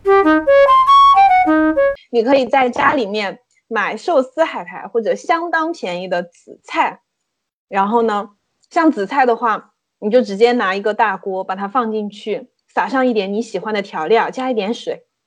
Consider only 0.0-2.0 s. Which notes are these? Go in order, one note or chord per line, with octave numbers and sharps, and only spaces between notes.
G4
D#4
C#5
C6
C#6
G5
F#5
D#4
C#5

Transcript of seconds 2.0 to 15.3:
你可以在家里面买寿司海苔或者相当便宜的紫菜。然后呢，像紫菜的话，你就直接拿一个大锅把它放进去，撒上一点你喜欢的调料，加一点水，